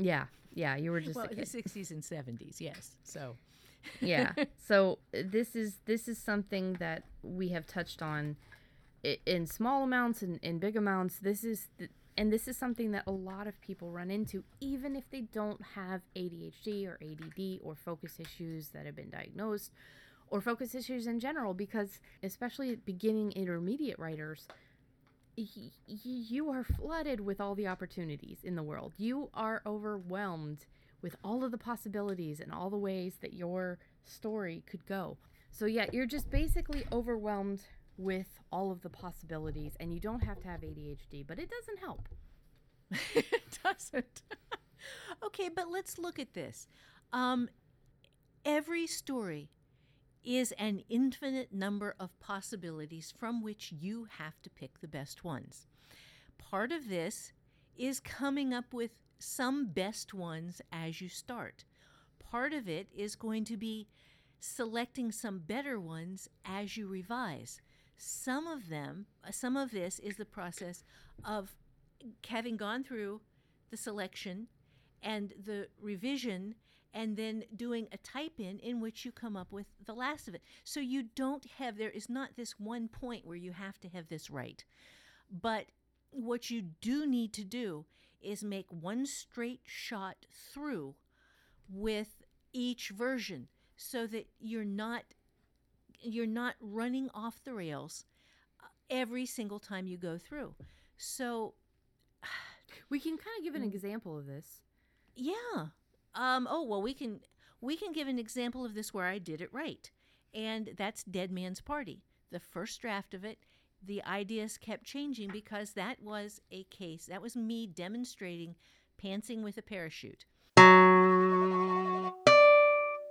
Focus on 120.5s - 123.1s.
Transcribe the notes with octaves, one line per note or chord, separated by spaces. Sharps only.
F#3
D5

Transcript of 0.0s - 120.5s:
yeah, yeah, you were just Well, the 60s and 70s, yes. So, yeah so uh, this is this is something that we have touched on in small amounts and in big amounts this is the, and this is something that a lot of people run into even if they don't have adhd or add or focus issues that have been diagnosed or focus issues in general because especially beginning intermediate writers you are flooded with all the opportunities in the world. You are overwhelmed with all of the possibilities and all the ways that your story could go. So, yeah, you're just basically overwhelmed with all of the possibilities, and you don't have to have ADHD, but it doesn't help. it doesn't. okay, but let's look at this. Um, every story is an infinite number of possibilities from which you have to pick the best ones. Part of this is coming up with some best ones as you start. Part of it is going to be selecting some better ones as you revise. Some of them, uh, some of this is the process of having gone through the selection and the revision and then doing a type in in which you come up with the last of it. So you don't have there is not this one point where you have to have this right. But what you do need to do is make one straight shot through with each version so that you're not you're not running off the rails uh, every single time you go through. So We can kind of give an example of this. Yeah. Um, oh well, we can we can give an example of this where I did it right, and that's Dead Man's Party. The first draft of it, the ideas kept changing because that was a case that was me demonstrating pantsing with a parachute,